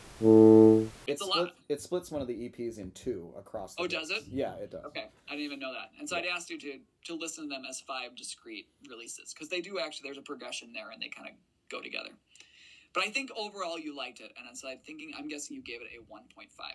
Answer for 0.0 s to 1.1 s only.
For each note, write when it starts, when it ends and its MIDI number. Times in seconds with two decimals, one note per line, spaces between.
0.23 0.83 45